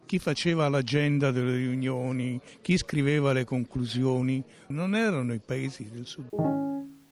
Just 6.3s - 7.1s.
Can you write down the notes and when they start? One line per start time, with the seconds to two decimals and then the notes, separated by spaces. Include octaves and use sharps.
6.33 G#3
6.39 D#3
6.44 C#4